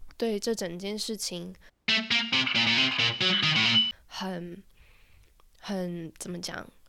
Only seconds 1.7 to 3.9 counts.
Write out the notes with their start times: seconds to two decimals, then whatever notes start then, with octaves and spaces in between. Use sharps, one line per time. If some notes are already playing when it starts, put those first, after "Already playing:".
1.89 A3
2.11 A#3
2.33 C3
2.55 A#2
2.67 A#2
2.77 C3
3.00 A#2
3.21 F#3
3.43 D#3
3.56 A2
3.65 A#2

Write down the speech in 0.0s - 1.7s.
对这整件事情